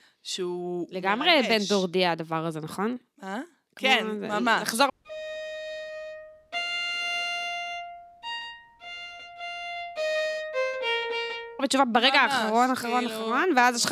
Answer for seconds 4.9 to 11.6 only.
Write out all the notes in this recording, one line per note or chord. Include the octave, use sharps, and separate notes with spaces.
D#5
F5
A#5
F5
F5
D#5
C5
A#4
A#4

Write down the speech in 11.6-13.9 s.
בתשובה ברגע ממש, האחרון, אחרון, כאילו- אחרון, ואז יש לך